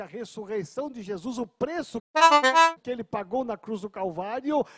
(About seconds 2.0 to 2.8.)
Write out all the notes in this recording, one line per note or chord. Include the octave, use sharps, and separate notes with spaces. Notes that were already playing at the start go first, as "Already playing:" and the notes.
D#4
E4
D4
C4
E4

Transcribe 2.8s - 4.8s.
que ele pagou na cruz do Calvário